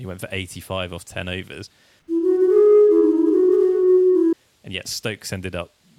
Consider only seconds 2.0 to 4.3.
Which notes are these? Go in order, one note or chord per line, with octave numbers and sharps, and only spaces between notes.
E4
F#4
F#4
G#4
E4
D#4
E4
G#4
F#4
G#4
F#4
F#4
E4